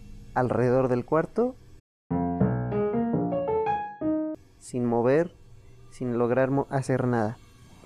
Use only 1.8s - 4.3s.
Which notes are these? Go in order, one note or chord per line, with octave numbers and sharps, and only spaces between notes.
F2
B1
G#3
A#3
A#1
C#5
A4
G#5
D#4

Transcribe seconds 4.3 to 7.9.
sin mover, sin lograr hacer nada.